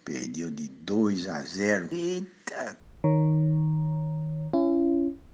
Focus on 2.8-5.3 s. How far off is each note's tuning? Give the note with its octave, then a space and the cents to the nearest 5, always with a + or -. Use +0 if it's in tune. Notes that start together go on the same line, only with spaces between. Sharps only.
D#3 +0 C#5 -5 A#5 +0
C#4 +0 E4 +40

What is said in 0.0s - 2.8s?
perdeu de 2 a 0. Eita,